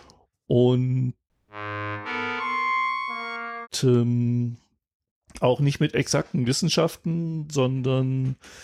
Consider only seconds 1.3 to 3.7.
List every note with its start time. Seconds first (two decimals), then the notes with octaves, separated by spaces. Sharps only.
1.50 G#2
2.05 B3 A4 A#4
2.39 C6 C#6
3.10 A#3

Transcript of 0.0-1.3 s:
Und